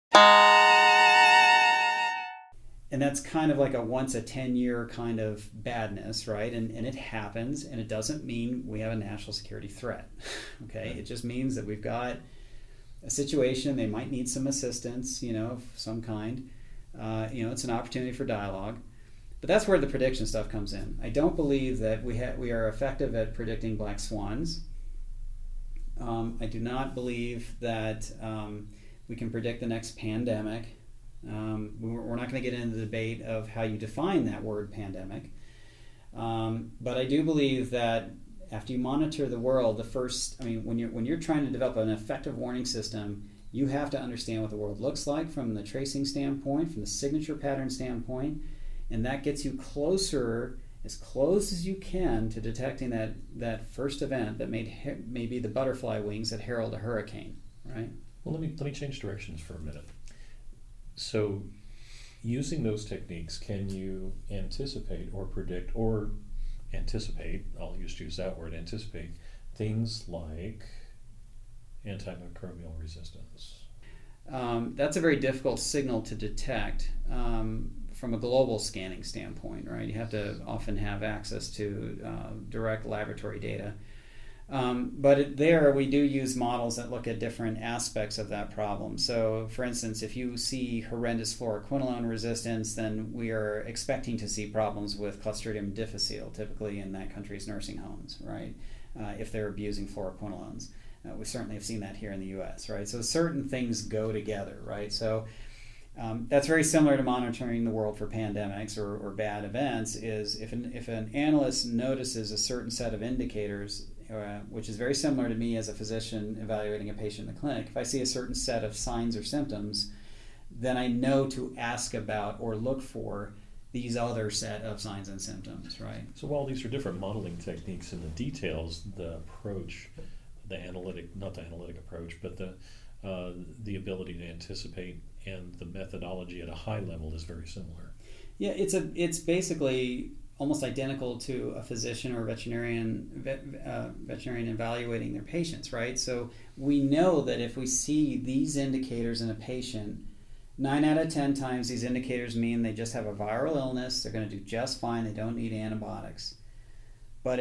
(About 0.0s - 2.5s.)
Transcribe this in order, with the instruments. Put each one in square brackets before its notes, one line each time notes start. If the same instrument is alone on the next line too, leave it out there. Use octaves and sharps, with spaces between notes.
[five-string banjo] G#3 [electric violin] F#5 A5 [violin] A#5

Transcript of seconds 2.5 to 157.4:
and that's kind of like a once a 10 year kind of badness, right? And, and it happens, and it doesn't mean we have a national security threat, okay? It just means that we've got a situation, they might need some assistance, you know, of some kind. Uh, you know, it's an opportunity for dialogue. But that's where the prediction stuff comes in. I don't believe that we, ha- we are effective at predicting black swans. Um, I do not believe that um, we can predict the next pandemic. Um, we're, not going to get into the debate of how you define that word pandemic. Um, but I do believe that after you monitor the world, the first, I mean, when you're, when you're trying to develop an effective warning system, you have to understand what the world looks like from the tracing standpoint, from the signature pattern standpoint and that gets you closer as close as you can to detecting that, that first event that made maybe the butterfly wings that herald a hurricane, right? Well, let me let me change directions for a minute. So, using those techniques, can you anticipate or predict or anticipate? I'll just use that word, anticipate things like antimicrobial resistance. Um, that's a very difficult signal to detect. Um, from a global scanning standpoint, right? You have to often have access to uh, direct laboratory data. Um, but there, we do use models that look at different aspects of that problem. So, for instance, if you see horrendous fluoroquinolone resistance, then we are expecting to see problems with Clostridium difficile, typically in that country's nursing homes, right? Uh, if they're abusing fluoroquinolones. Uh, we certainly have seen that here in the U.S., right? So certain things go together, right? So um, that's very similar to monitoring the world for pandemics or, or bad events. Is if an, if an analyst notices a certain set of indicators, uh, which is very similar to me as a physician evaluating a patient in the clinic, if I see a certain set of signs or symptoms, then I know to ask about or look for these other set of signs and symptoms, right? So while these are different modeling techniques in the details, the approach, the analytic, not the analytic approach, but the uh, the ability to anticipate and the methodology at a high level is very similar. Yeah, it's a it's basically almost identical to a physician or a veterinarian vet, uh, veterinarian evaluating their patients, right? So we know that if we see these indicators in a patient, nine out of ten times these indicators mean they just have a viral illness. They're going to do just fine. They don't need antibiotics. But